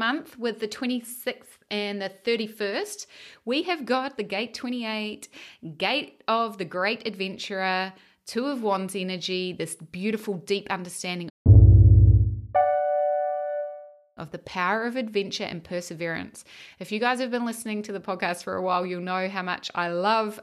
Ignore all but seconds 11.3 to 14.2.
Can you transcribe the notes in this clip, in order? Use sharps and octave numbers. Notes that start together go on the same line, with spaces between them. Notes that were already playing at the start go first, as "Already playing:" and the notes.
B1 F#2 A2
D5 F#5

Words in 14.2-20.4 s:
of the power of adventure and perseverance. If you guys have been listening to the podcast for a while, you'll know how much I love